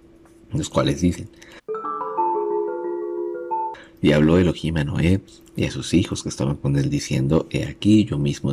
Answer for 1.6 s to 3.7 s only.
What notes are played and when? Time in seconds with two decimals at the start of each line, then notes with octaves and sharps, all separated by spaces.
1.68 A4
1.74 E6
1.84 D4 D6
2.01 C5 B5
2.17 F4 A5
2.35 G#4
2.50 F4
2.68 B4
2.84 F4
3.02 G#4
3.17 F4
3.35 B4
3.50 F4 A5